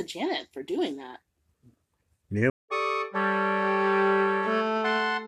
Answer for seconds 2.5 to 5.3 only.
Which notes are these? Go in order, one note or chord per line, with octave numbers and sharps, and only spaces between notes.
G4 A4 D5 C#6 D#6
G3 A4 C#5
G4
A3
F#5 A5 C6